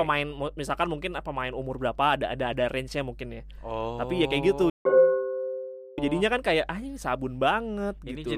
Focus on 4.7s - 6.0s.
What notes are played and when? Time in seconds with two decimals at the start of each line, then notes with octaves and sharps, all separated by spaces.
4.85 G4 C5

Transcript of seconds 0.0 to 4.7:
pemain misalkan mungkin pemain umur berapa ada ada ada range-nya mungkin ya. oh Tapi ya kayak gitu.